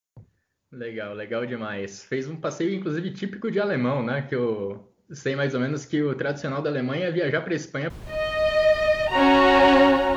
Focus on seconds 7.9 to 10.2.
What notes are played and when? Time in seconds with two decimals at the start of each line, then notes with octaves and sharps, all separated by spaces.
8.11 D#5
9.11 C#4 F#4 A#5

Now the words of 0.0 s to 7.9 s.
Legal, legal demais. Fez um passeio, inclusive, típico de alemão, né? Que eu sei mais ou menos que o tradicional da Alemanha é viajar para Espanha